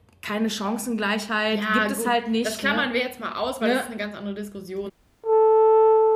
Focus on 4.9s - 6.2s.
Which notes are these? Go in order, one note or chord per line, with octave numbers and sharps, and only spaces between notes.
A4